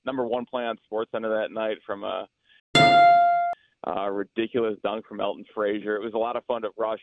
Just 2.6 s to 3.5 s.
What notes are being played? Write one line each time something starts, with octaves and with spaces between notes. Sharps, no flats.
F5